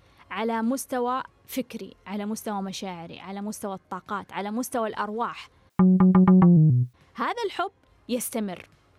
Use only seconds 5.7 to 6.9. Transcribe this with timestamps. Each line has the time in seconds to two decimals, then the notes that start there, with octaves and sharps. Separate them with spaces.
5.79 F#3
6.00 F#3
6.15 F#3
6.28 F#3
6.42 F3
6.57 D#3
6.70 B2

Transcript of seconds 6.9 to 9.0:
هذا الحب يستمر.